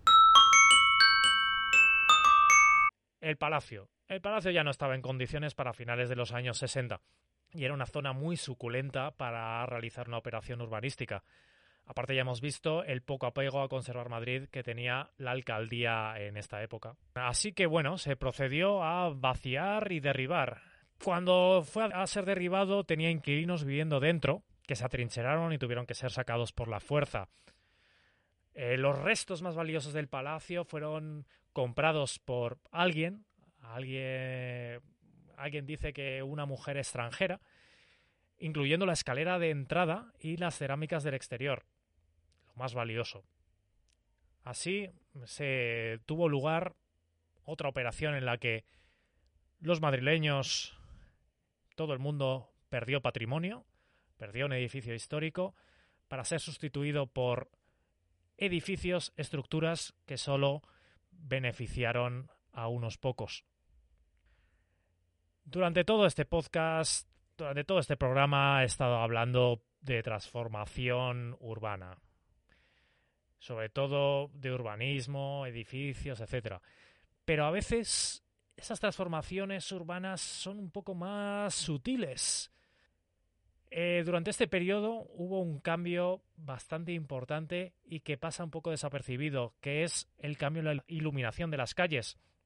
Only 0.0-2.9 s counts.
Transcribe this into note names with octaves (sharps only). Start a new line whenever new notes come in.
E6
C#6
C#7
F#7
G6
F#7
E7
D#6
D6
C#7